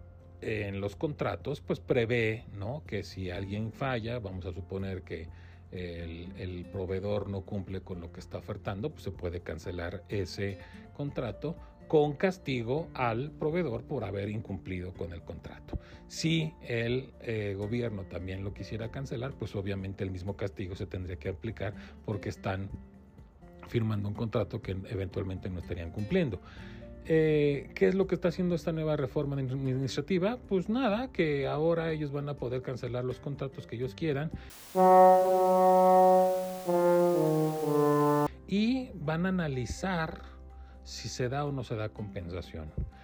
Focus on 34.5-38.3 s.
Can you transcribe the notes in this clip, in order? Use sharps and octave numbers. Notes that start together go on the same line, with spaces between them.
F#3
F#3
F3
D#3
D3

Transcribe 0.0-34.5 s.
en los contratos, pues prevé ¿no? que si alguien falla, vamos a suponer que el, proveedor no cumple con lo que está ofertando, pues se puede cancelar ese contrato con castigo al proveedor por haber incumplido con el contrato. Si el eh, gobierno también lo quisiera cancelar, pues obviamente el mismo castigo se tendría que aplicar porque están firmando un contrato que eventualmente no estarían cumpliendo. Eh, ¿Qué es lo que está haciendo esta nueva reforma administrativa? Pues nada, que ahora ellos van a poder cancelar los contratos que ellos quieran